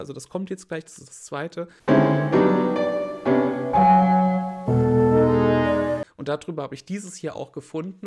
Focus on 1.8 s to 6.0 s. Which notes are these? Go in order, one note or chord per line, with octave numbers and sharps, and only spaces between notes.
D3 D#3 G#3 C4 C#4 E4
F#3 G3 B3 D4 D#4
D5
C3 B3 C#4 D4
F#3 F5 G#5
E1 B2 A4
G#3 D#4
D5